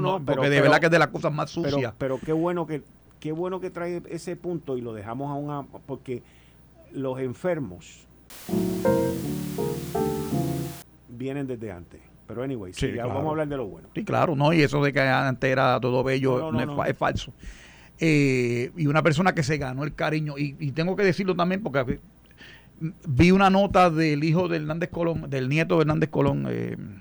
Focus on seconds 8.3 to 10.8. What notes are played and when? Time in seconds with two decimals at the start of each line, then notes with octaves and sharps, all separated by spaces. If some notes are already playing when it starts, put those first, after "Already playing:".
8.49 B1 A2 F#3
8.85 F#1 E2 C3 E3 A#4 C5
9.22 D2 D3 F#3
9.58 D#2 C#3 F3 G#4 A#4
9.95 F1 D#2 D3 G4 A4
10.31 E2 C#3 F3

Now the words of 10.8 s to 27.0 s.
vienen desde antes. Pero anyway, vamos a hablar de lo bueno. Sí, claro, no, y eso de que antes era todo bello no, es, falso. Eh, y una persona que se ganó el cariño, y, tengo que decirlo también porque vi una nota del hijo de Hernández Colón, del nieto de Hernández Colón, eh,